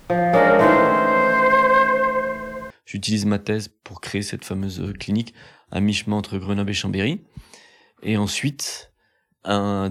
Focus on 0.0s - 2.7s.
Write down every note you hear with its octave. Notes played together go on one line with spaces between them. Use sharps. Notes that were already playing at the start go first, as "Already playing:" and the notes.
F3
G#3 C#4 D4 A#4
D#3 E3 A3 C5